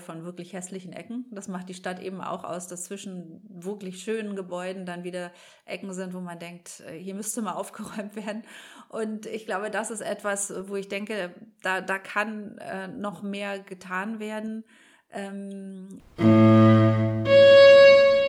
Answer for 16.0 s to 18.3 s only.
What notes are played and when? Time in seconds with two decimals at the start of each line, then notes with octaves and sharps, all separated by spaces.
16.19 A2
17.28 C#5